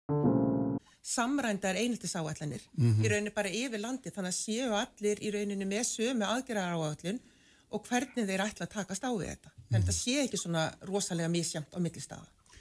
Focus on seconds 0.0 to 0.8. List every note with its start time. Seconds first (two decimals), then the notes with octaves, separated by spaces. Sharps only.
0.09 D3
0.23 C2 A#2 C#3 F3 A3 C4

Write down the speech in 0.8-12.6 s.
samrændar einhaldisáallanir mm -hmm. í rauninni bara yfir landi þannig að séu allir í rauninni með sömu aðgerðar áallun og hvernig þeir ætla að takast á við þetta. Þannig að það sé ekki svona rosalega mísjamt á millistafa.